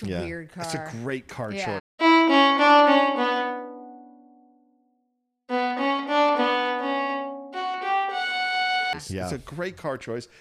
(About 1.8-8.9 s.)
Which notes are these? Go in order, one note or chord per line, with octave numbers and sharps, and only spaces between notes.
E4
C#4
D4
C#4
B3
B3
C#4
D4
B3
C#4
F#4
G4
F#5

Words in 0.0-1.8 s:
Such a Yeah. weird car. It's a great car Yeah.